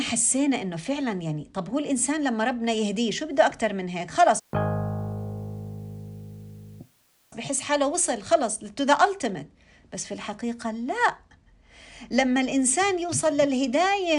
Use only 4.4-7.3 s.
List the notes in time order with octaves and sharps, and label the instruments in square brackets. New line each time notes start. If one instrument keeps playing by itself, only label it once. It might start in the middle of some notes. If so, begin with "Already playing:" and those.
[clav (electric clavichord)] G#1 D#5 G#5